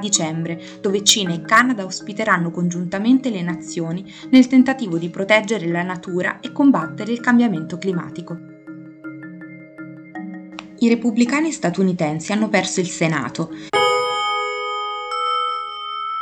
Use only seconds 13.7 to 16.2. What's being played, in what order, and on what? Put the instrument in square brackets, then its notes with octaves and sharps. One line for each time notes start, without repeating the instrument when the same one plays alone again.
[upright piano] G#4 B4 [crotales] D#6 C#7 G7
[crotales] E6